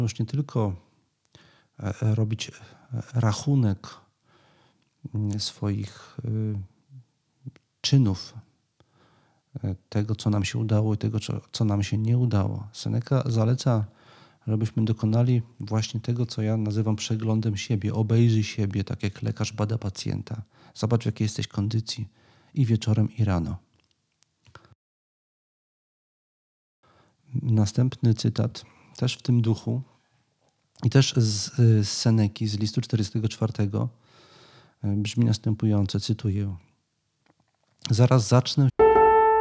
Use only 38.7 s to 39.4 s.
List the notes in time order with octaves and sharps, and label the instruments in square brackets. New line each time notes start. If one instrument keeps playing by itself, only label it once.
[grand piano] A4
A4